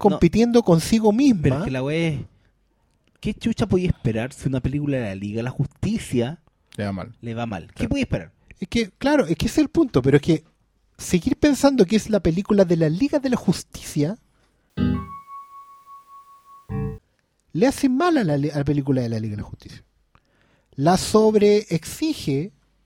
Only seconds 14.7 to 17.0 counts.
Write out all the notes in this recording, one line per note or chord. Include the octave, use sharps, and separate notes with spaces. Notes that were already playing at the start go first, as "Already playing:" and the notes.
D#2 G#2 D#3 G3 B3
C#6
A1 G2 C#3